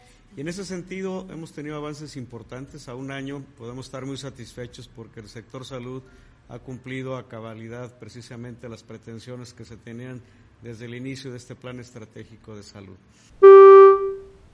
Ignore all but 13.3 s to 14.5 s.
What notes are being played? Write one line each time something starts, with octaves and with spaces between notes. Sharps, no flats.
G4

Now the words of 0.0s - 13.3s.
Y en ese sentido hemos tenido avances importantes. A un año podemos estar muy satisfechos porque el sector salud ha cumplido a cabalidad precisamente las pretensiones que se tenían desde el inicio de este plan estratégico de salud.